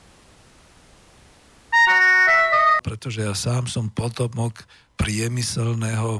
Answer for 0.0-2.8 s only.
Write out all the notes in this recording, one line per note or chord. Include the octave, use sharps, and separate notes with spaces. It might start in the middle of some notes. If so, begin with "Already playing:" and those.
A#5
F#4
E5
D#5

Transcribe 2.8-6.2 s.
pretože ja sám som potomok priemyselného